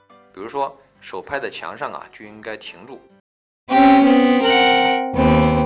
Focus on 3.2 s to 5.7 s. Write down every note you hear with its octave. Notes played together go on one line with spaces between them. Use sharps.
C4 C#4 G4
B3 C4
A#4 F#5
D#2 B3 C4